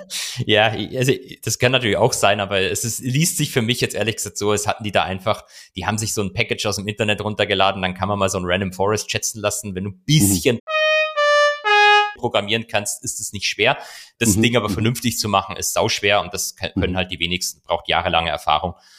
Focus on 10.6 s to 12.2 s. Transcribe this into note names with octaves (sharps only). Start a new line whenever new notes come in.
D#5
D5
G#4